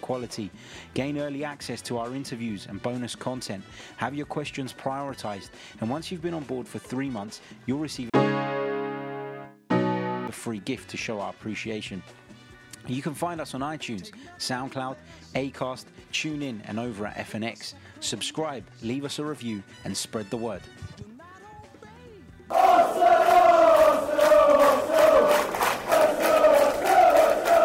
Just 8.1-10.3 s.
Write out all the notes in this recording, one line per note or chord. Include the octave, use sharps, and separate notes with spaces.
C#3 G#3 D#4 G#4 C#5
B2 F#3 D#4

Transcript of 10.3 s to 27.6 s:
a free gift to show our appreciation. You can find us on iTunes, SoundCloud, Acast, TuneIn, and over at FNX. Subscribe, leave us a review, and spread the word.